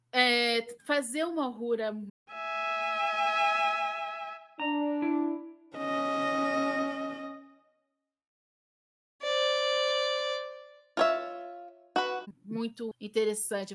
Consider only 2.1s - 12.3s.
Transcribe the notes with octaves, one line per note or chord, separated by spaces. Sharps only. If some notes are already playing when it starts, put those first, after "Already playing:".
E5 G#5
D4 A#5
E4
C#4 D#5
C5 D5
F4 C#5 E5
F#4 B4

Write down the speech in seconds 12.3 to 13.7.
muito interessante.